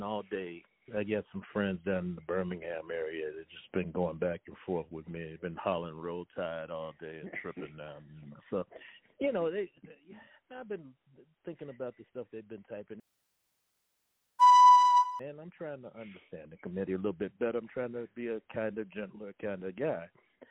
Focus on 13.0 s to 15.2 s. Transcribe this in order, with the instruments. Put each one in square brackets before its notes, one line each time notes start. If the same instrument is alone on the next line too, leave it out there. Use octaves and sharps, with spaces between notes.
[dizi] B5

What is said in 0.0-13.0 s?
all day. I got some friends down in the Birmingham area that just been going back and forth with me. They've been hollering roll tide all day and tripping down. So, you know, they, they I've been thinking about the stuff they've been typing